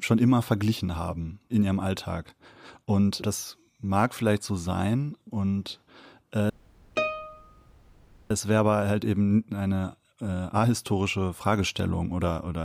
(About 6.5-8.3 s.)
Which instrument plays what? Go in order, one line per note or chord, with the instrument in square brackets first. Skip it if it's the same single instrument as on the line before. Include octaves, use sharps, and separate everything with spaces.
[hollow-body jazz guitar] D#5